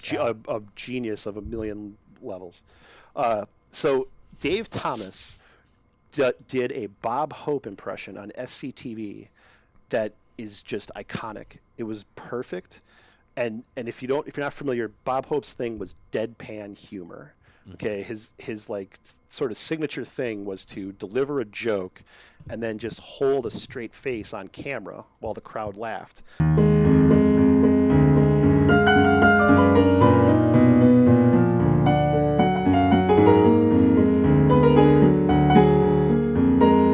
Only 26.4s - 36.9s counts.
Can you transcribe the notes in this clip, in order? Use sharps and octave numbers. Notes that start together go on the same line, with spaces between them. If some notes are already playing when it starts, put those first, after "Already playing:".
Already playing: D#2
G#3
F2
G#3
F2
G#3
D2
G#3
F#2
G#3 F5 F6
F#5 F#6
F#2
F5 F6
G#3 F5 F6
D5 D6
F#2
B4 B5
D4 A#4 A#5
A#2 B4 B5
D#4
B2
B3
A#2
F3
D2
D4 F#5
D3
F#3 F#5
F#5
F#2
F5
F#3 F#5
G#4 G#5
G#2
A#4 A#5
A#3
F2
G#3
D2
B3 B4 B5
A#4 A#5
D3 G#4 G#5
F#3
D2 F#5
F#5
F#3 G#4 G#5
D2
A#3
F2
G#3 A#4 A#5